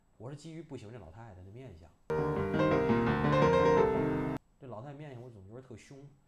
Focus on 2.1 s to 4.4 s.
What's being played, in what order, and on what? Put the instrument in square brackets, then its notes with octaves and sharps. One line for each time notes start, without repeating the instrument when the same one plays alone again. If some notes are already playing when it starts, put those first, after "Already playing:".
Already playing: [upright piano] D#2 A#4
D3
G2
D#3
C5
C2 A#4
A#2
D2
D3
C5
F2 A#4
C5
D3
A#4
C2 A4
C3 D#3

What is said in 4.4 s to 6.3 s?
这老太太面相我总觉得特凶，